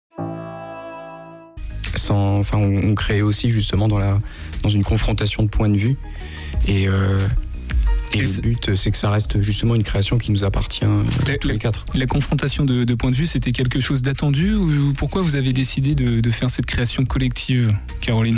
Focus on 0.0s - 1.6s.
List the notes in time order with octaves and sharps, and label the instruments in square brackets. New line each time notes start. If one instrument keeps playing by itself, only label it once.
[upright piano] A1 [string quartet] E4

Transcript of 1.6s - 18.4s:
sans, enfin, on, on crée aussi justement dans, la, dans une confrontation de points de vue. Et, euh, et, Et le but, c'est que ça reste justement une création qui nous appartient euh, La- tous la- les quatre. La confrontation de, de points de vue, c'était quelque chose d'attendu ou pourquoi vous avez décidé de, de faire cette création collective, Caroline?